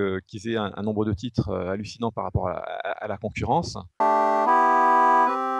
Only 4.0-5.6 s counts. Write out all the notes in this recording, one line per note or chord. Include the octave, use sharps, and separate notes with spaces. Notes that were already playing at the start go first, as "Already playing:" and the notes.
Already playing: A3 D4 G4
B3 E4 G4
C4 G4 B4